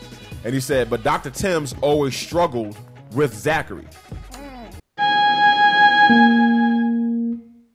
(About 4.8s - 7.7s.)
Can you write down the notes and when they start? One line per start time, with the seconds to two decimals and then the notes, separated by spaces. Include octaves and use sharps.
5.00 G#5
6.09 A#3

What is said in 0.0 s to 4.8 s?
and he said but Dr. Tims always struggled with Zachary,